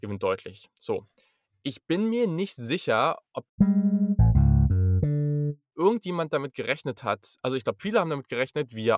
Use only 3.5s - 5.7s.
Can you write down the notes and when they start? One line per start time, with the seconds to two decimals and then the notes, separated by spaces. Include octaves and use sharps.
3.60 G3 G#3
4.19 A1
4.35 C#2 G#2
4.70 F#2
5.03 D3